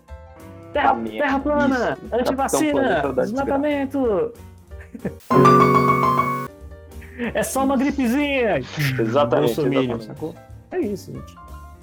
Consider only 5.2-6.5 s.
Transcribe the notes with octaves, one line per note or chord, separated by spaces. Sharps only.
C#3 F#3 B3 C6
D6
C#6
C#6
C#6
C6
C#6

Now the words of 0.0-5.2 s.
Terra, terra plana, Isso, antivacina, desmatamento.